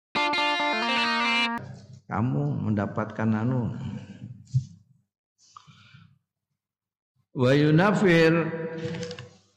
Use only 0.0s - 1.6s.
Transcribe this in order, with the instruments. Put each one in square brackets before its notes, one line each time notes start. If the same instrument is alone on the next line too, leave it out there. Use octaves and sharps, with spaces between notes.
[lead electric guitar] D4 [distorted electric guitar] F4
[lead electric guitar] D4 [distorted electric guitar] F4
[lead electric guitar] D4
A3
A#3
[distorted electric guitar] C4
D4
D#4
D4
C4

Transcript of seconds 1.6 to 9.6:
Kamu mendapatkan anu. Wa yunafir.